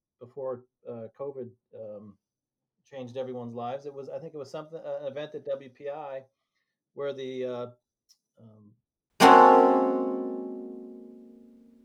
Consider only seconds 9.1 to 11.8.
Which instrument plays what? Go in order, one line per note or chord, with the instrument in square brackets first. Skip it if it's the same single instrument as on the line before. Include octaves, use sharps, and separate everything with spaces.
[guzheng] G#3 A#3 C4 C#4 F#4 A4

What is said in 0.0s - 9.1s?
before uh, COVID um, changed everyone's lives. It was. I think it was something an event at WPI where the uh, um,